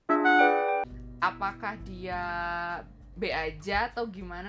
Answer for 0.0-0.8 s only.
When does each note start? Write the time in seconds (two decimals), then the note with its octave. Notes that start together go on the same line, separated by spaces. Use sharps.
0.09 D4 F4 G#4 E5
0.25 F#5
0.39 G#4 B4 D5 G5
0.68 G5